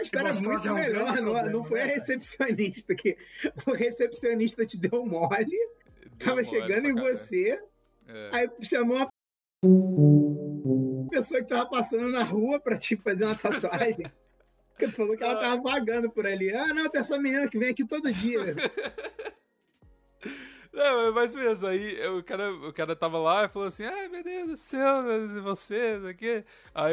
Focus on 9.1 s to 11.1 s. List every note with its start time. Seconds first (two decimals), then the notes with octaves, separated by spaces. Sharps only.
9.63 F#3
9.97 D3
10.65 C3